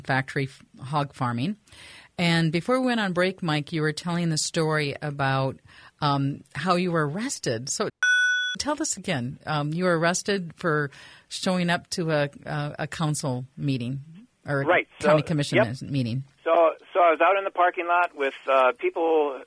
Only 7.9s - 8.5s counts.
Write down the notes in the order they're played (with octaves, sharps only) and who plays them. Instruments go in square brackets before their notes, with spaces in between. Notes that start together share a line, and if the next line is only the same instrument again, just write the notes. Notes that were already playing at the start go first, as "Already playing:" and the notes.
[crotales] F#6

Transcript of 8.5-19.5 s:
tell us again. Um, you were arrested for showing up to a, a, a council meeting or Right, so- county commission yep. meeting. So, so I was out in the parking lot with uh, people